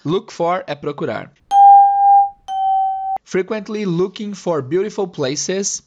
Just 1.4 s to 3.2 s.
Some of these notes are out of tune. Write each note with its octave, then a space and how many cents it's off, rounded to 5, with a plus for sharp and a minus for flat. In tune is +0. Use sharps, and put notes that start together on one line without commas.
G5 +35
G5 -30